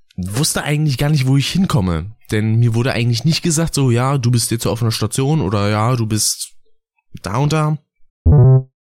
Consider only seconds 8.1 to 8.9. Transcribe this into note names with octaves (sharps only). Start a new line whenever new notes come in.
E2
D3
B2
C3